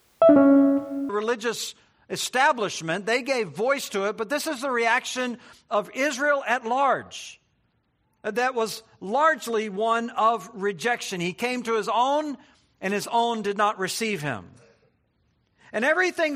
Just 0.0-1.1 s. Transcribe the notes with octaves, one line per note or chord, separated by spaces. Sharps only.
E5
D4
C#4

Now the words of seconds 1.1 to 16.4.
religious establishment, they gave voice to it, but this is the reaction of Israel at large. That was largely one of rejection. He came to his own, and his own did not receive him. And everything